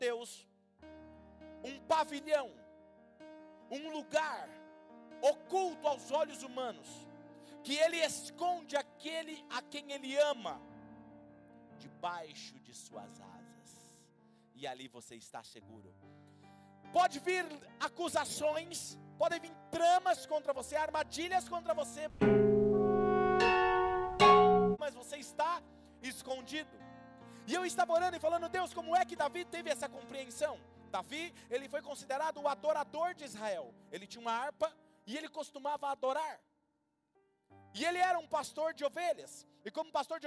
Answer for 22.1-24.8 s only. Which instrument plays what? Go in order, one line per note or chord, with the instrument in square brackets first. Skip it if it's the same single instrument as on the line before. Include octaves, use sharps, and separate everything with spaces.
[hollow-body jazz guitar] C3 G#3 C4
[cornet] F#4
[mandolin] A#4 A5
[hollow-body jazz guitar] B1 G#4 G#5 [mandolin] F#5 C#6 F6